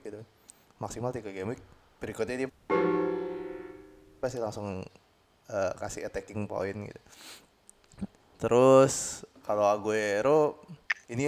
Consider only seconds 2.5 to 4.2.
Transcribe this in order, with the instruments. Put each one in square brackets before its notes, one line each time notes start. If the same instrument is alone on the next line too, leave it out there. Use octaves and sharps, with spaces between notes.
[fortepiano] G#2 F3 F#3 [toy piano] D#4 G4 B4